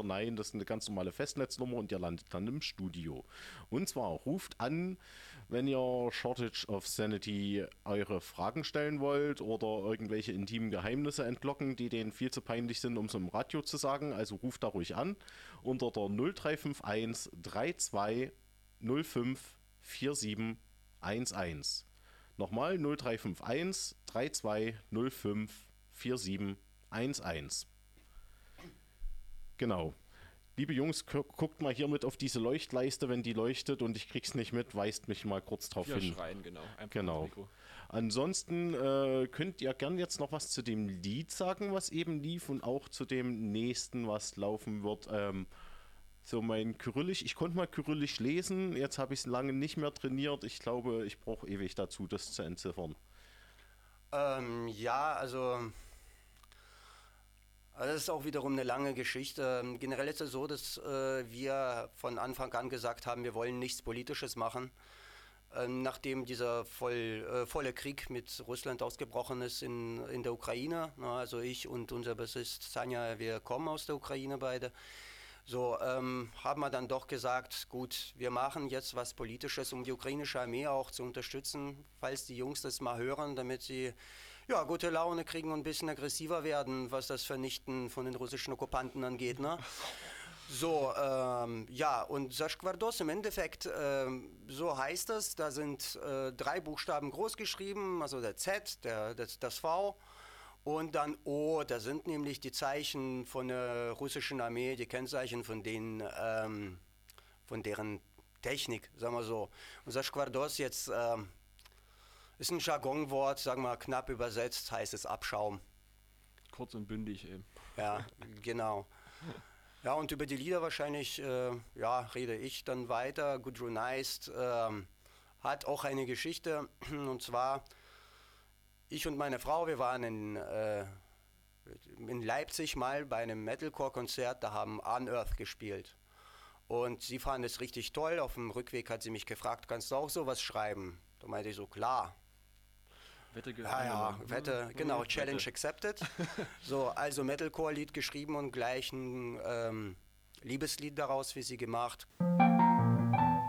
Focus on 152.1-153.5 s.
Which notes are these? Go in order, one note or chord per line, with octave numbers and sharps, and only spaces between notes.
F3
A#3 G5
F3 A#5
A#2
A#2
G5
E2 A5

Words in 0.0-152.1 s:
Nein, das ist eine ganz normale Festnetznummer und ihr landet dann im Studio. Und zwar ruft an, wenn ihr Shortage of Sanity eure Fragen stellen wollt oder irgendwelche intimen Geheimnisse entlocken, die denen viel zu peinlich sind, um es im Radio zu sagen. Also ruft da ruhig an unter der 0351 32 05 4711. Nochmal 0351 32 05 4711. Genau. Liebe Jungs, gu- guckt mal hiermit auf diese Leuchtleiste, wenn die leuchtet und ich krieg's nicht mit, weist mich mal kurz drauf Wir hin. schreien, genau. Einfach Genau. Ansonsten äh, könnt ihr gern jetzt noch was zu dem Lied sagen, was eben lief und auch zu dem nächsten, was laufen wird. Ähm, so mein Kyrillisch, ich konnte mal Kyrillisch lesen, jetzt habe ich es lange nicht mehr trainiert. Ich glaube, ich brauche ewig dazu, das zu entziffern. Ähm, ja, also, also das ist auch wiederum eine lange Geschichte. Ähm, Generell ist es so, dass äh, wir von Anfang an gesagt haben, wir wollen nichts Politisches machen. Ähm, nachdem dieser voll, äh, volle Krieg mit Russland ausgebrochen ist in, in der Ukraine, na, also ich und unser Bassist Sanja, wir kommen aus der Ukraine beide, so ähm, haben wir dann doch gesagt, gut, wir machen jetzt was Politisches, um die ukrainische Armee auch zu unterstützen, falls die Jungs das mal hören, damit sie ja, gute Laune kriegen und ein bisschen aggressiver werden, was das Vernichten von den russischen Okkupanten angeht. Ne? So, ähm, ja, und Saschquardos im Endeffekt, ähm, so heißt es, da sind äh, drei Buchstaben groß geschrieben, also der Z, der, das, das V und dann O, da sind nämlich die Zeichen von der russischen Armee, die Kennzeichen von denen, ähm, von deren Technik, sagen wir so. Und Saschquardos jetzt ähm, ist ein Jargonwort, sagen wir knapp übersetzt, heißt es Abschaum. Kurz und bündig eben. Ja, genau. Ja, und über die Lieder wahrscheinlich, äh, ja, rede ich dann weiter. Gudrun Neist ähm, hat auch eine Geschichte, und zwar, ich und meine Frau, wir waren in, äh, in Leipzig mal bei einem Metalcore-Konzert, da haben Unearth gespielt. Und sie fand es richtig toll. Auf dem Rückweg hat sie mich gefragt, kannst du auch sowas schreiben? Da meinte ich so, klar. Wette ge- Ja, ja. Wette, Mhm, genau, Wette. Challenge accepted. so, also Metalcore-Lied geschrieben und gleich ein ähm, Liebeslied daraus für sie gemacht.